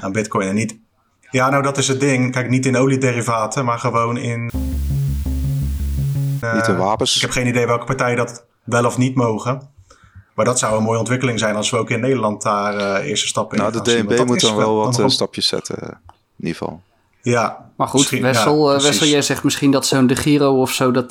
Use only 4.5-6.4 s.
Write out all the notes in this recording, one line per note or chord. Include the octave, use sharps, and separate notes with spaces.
C#2 C4
C#2
C#3
C#2
C#2 C4
C#3
C#2
C#2
C#3
C#3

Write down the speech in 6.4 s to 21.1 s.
Uh, niet in wapens. Ik heb geen idee welke partijen dat wel of niet mogen. Maar dat zou een mooie ontwikkeling zijn als we ook in Nederland daar uh, eerste stappen nou, in gaan Nou, de DNB moet dan wel wat dan stapjes zetten, in ieder geval. Ja. Maar goed, Wessel, ja, Wessel, jij zegt misschien dat zo'n De Giro of zo, dat